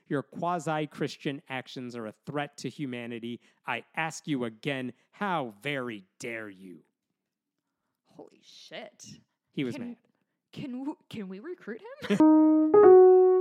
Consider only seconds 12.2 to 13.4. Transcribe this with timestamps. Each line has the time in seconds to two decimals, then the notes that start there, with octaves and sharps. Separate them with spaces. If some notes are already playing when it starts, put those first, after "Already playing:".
Already playing: D#4
12.74 G#4
12.83 F#4